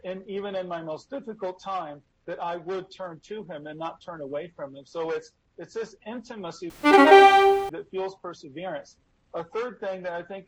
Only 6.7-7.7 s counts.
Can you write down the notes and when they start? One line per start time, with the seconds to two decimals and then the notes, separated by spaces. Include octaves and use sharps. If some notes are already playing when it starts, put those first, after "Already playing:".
6.85 D4
6.91 G4
6.98 C#4
7.05 D#4
7.11 G4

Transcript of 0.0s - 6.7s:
in, even in my most difficult time, that I would turn to him and not turn away from him. So it's, it's this intimacy